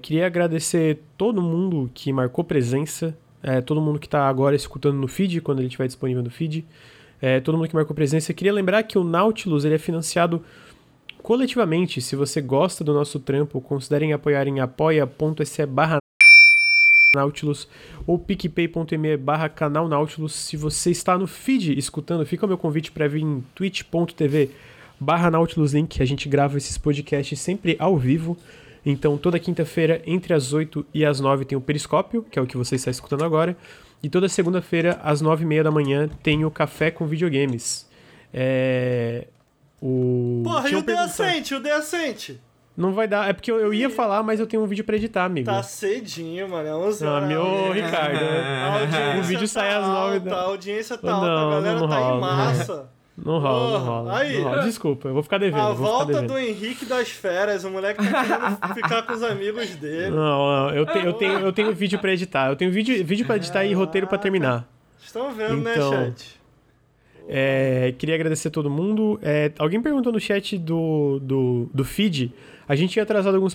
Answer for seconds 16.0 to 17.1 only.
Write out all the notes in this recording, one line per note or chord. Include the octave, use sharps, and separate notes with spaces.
D7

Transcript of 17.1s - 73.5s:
Nautilus ou picpay.me barra canal Nautilus. Se você está no feed escutando, fica o meu convite para vir em twitch.tv barra Nautilus Link. A gente grava esses podcasts sempre ao vivo. Então, toda quinta-feira, entre as 8 e as 9, tem o Periscópio, que é o que você está escutando agora. E toda segunda-feira, às 9 e meia da manhã, tem o Café com Videogames. É... O... Porra, e o The Ascent? O The Ascent? Não vai dar. É porque eu, eu, ia falar, mas eu tenho um vídeo pra editar, amigo. Tá cedinho, mano. É 11 horas. Ah, meu Ricardo. o vídeo sai às 9 da... A audiência tá alta, a galera não, não tá rola, em massa. Não rola, não rola, Aí, não rola. Desculpa, eu vou ficar devendo. A volta do Henrique das férias, o moleque tá querendo ficar com os amigos dele. Não, eu, te, eu, tenho, eu tenho vídeo pra editar. Eu tenho vídeo, vídeo pra editar e roteiro pra terminar. Estão vendo, né, então, né, chat? É, queria agradecer a todo mundo. É, alguém perguntou no chat do, do, do feed. A gente tinha atrasado alguns